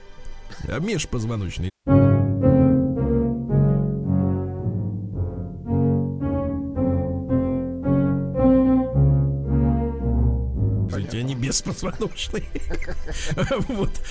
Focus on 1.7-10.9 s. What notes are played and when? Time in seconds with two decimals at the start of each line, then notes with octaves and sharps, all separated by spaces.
1.88 G#1 F#2 C#3 C#4
2.41 F1 D#2 C#3 C4
2.96 C#2 C3 A#3
3.50 F#1 F#2 C#3 G#3
4.04 F#1 F#2 C#3 F#3
4.59 A#1 G#2
5.13 F#1 F2 C#3
5.67 F#1 F#2 C#3 A#3
6.21 F1 D#2 C#3 C#4
6.75 F#1 F2 C#3 C4
7.29 F1 F2 C3 C4
7.84 F#1 F#2 C#3 C#4
8.38 A#1 A#2 C4
8.92 C#2 C#3
9.46 C#2 C#3 A#3
10.00 C2 A#2
10.55 G#1 F#2